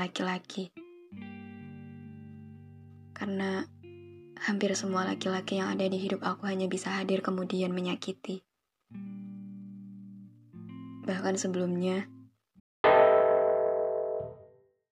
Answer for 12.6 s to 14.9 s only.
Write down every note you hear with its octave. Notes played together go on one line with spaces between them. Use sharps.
G4 A4 B4 D#5 E5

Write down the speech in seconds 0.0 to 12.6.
laki-laki. Karena hampir semua laki-laki yang ada di hidup aku hanya bisa hadir kemudian menyakiti. Bahkan sebelumnya,